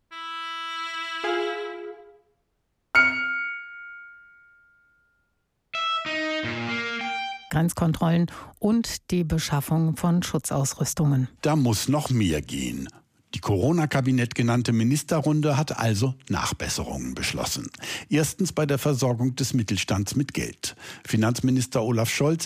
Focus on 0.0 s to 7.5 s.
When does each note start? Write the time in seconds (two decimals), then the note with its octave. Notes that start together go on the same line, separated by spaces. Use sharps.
0.12 E4
1.24 F4 G#4 F5
2.95 F6 C#7
5.75 E5
6.06 D#4
6.44 A#2
6.68 A#3
7.01 G5